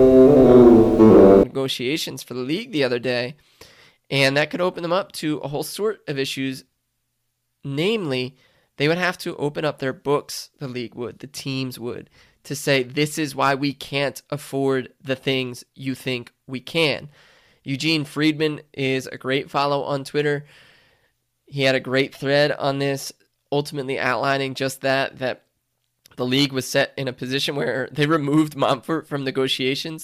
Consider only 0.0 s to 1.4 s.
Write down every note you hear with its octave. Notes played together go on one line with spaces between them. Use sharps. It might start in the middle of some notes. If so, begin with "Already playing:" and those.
Already playing: C3
D3
C3
B2
A#2
A2
A2
F#2
G2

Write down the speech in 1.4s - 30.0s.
negotiations for the league the other day. And that could open them up to a whole sort of issues Namely, they would have to open up their books, the league would, the teams would, to say, this is why we can't afford the things you think we can. Eugene Freedman is a great follow on Twitter. He had a great thread on this, ultimately outlining just that, that the league was set in a position where they removed Monfort from negotiations.